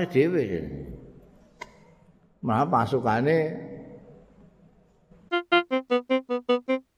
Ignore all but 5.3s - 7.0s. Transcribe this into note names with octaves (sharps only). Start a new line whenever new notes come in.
F4
F4
C4
B3
C4
B3
B3
C4